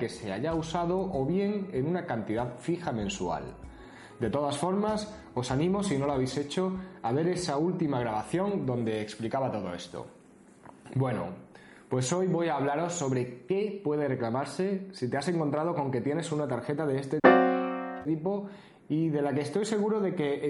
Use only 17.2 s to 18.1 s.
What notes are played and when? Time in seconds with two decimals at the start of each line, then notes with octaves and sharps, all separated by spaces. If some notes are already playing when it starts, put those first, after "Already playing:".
17.24 F#3 C4 F#4 D5 F5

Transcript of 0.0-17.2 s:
que se haya usado o bien en una cantidad fija mensual. De todas formas, os animo, si no lo habéis hecho, a ver esa última grabación donde explicaba todo esto. Bueno, pues hoy voy a hablaros sobre qué puede reclamarse si te has encontrado con que tienes una tarjeta de este